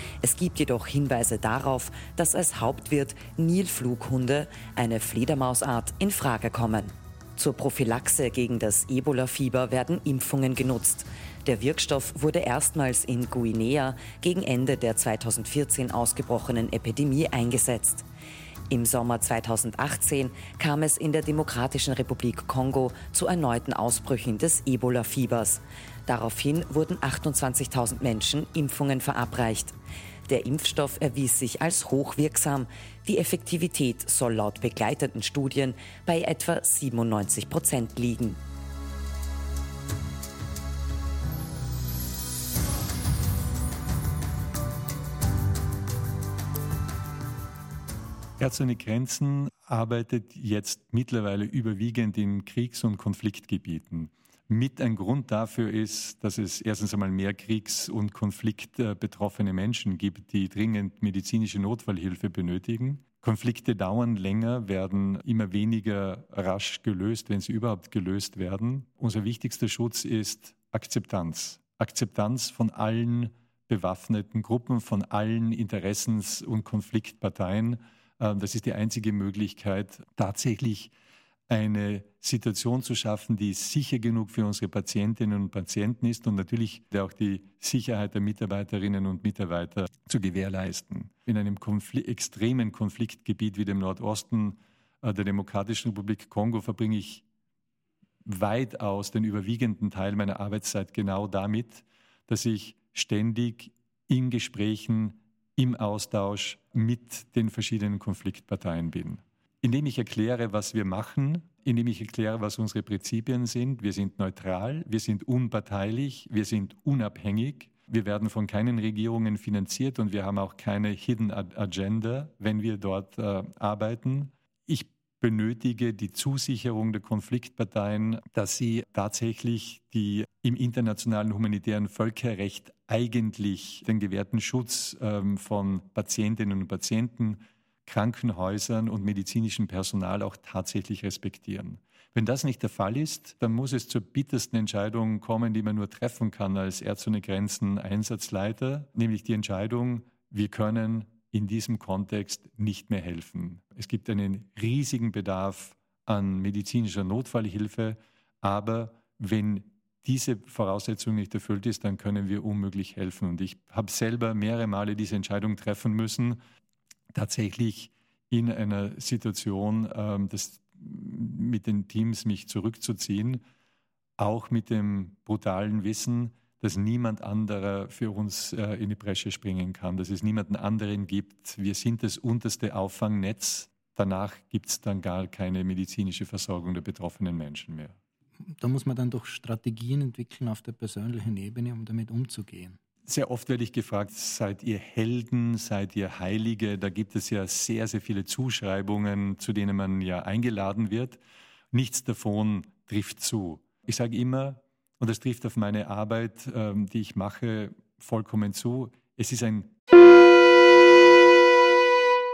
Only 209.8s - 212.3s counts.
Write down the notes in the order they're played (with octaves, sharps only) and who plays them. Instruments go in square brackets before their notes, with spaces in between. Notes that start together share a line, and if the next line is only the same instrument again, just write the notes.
[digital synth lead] F4 [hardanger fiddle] B4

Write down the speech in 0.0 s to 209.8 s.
Es gibt jedoch Hinweise darauf, dass als Hauptwirt Nilflughunde, eine Fledermausart, in Frage kommen. Zur Prophylaxe gegen das Ebola-Fieber werden Impfungen genutzt. Der Wirkstoff wurde erstmals in Guinea gegen Ende der 2014 ausgebrochenen Epidemie eingesetzt. Im Sommer 2018 kam es in der Demokratischen Republik Kongo zu erneuten Ausbrüchen des Ebola-Fiebers. Daraufhin wurden 28.000 Menschen Impfungen verabreicht. Der Impfstoff erwies sich als hochwirksam. Die Effektivität soll laut begleitenden Studien bei etwa 97 Prozent liegen. Ärzte ohne Grenzen arbeitet jetzt mittlerweile überwiegend in Kriegs- und Konfliktgebieten. Mit ein Grund dafür ist, dass es erstens einmal mehr Kriegs- und Konfliktbetroffene Menschen gibt, die dringend medizinische Notfallhilfe benötigen. Konflikte dauern länger, werden immer weniger rasch gelöst, wenn sie überhaupt gelöst werden. Unser wichtigster Schutz ist Akzeptanz. Akzeptanz von allen bewaffneten Gruppen, von allen Interessens- und Konfliktparteien ähm, das ist die einzige Möglichkeit, tatsächlich eine Situation zu schaffen, die sicher genug für unsere Patientinnen und Patienten ist und natürlich auch die Sicherheit der Mitarbeiterinnen und Mitarbeiter zu gewährleisten. In einem Konfl extremen Konfliktgebiet wie dem Nordosten äh, der Demokratischen Republik Kongo verbringe ich weitaus den überwiegenden Teil meiner Arbeitszeit genau damit, dass ich ständig in Gesprächen im Austausch mit den verschiedenen Konfliktparteien bin. Indem ich erkläre, was wir machen, indem ich erkläre, was unsere Prinzipien sind. Wir sind neutral, wir sind unparteilich, wir sind unabhängig. Wir werden von keinen Regierungen finanziert und wir haben auch keine Hidden Agenda, wenn wir dort äh, arbeiten. Ich benötige die Zusicherung der Konfliktparteien, dass sie tatsächlich die im internationalen humanitären Völkerrecht eigentlich den gewährten Schutz ähm, von Patientinnen und Patienten, Krankenhäusern und medizinischem Personal auch tatsächlich respektieren. Wenn das nicht der Fall ist, dann muss es zur bittersten Entscheidung kommen, die man nur treffen kann als Ärzte ohne Grenzen Einsatzleiter, nämlich die Entscheidung, wir können in diesem Kontext nicht mehr helfen. Es gibt einen riesigen Bedarf an medizinischer Notfallhilfe, aber wenn diese Voraussetzung nicht erfüllt ist, dann können wir unmöglich helfen. Und ich habe selber mehrere Male diese Entscheidung treffen müssen, tatsächlich in einer Situation, ähm, das mit den Teams mich zurückzuziehen, auch mit dem brutalen Wissen, dass niemand anderer für uns äh, in die Bresche springen kann, dass es niemanden anderen gibt. Wir sind das unterste Auffangnetz. Danach gibt es dann gar keine medizinische Versorgung der betroffenen Menschen mehr. Da muss man dann doch Strategien entwickeln auf der persönlichen Ebene, um damit umzugehen. Sehr oft werde ich gefragt, seid ihr Helden, seid ihr Heilige? Da gibt es ja sehr, sehr viele Zuschreibungen, zu denen man ja eingeladen wird. Nichts davon trifft zu. Ich sage immer, und das trifft auf meine Arbeit, ähm, die ich mache, vollkommen zu, es ist ein